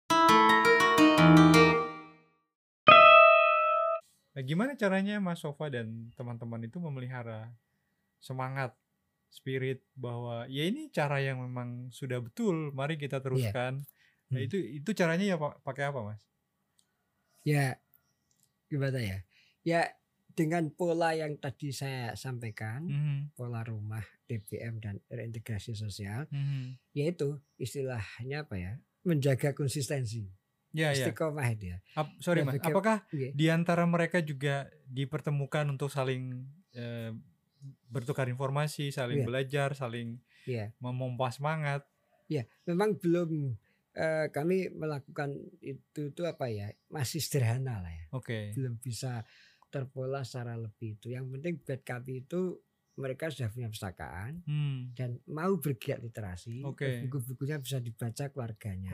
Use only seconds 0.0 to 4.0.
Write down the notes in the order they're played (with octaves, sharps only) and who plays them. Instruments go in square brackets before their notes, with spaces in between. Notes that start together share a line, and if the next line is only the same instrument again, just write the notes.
[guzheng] E4
A3
A#5
A#4
F#4
D#4
E2
G4
A#3
[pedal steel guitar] D#5 E5